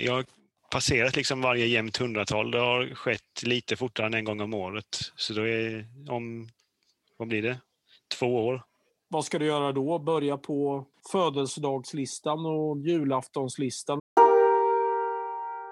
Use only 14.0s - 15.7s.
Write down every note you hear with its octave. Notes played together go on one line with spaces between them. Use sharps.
G4 A#4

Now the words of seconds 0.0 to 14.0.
jag har passerat liksom varje jämnt hundratal. Det har skett lite fortare än en gång om året. Så då är om, vad blir det, två år. Vad ska du göra då? Börja på födelsedagslistan och julaftonslistan